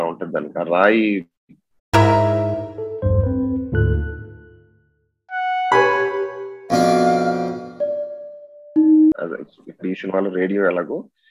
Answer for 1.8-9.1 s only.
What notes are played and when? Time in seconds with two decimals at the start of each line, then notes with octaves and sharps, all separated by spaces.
1.93 G#2 E4 A#4 E5
2.78 A4
3.02 A#1 E2 G2 C5
3.23 C4 B4
3.72 D2 G#2 F4 A4 F#6
5.31 F#5
5.72 G4 B4 C#5 G#5 B5
6.70 F2 B2 D4 F5
7.80 D5
8.76 D#4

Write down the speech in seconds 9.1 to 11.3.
ఇప్పుడు ఈ సినిమాలో రేడియో ఎలాగో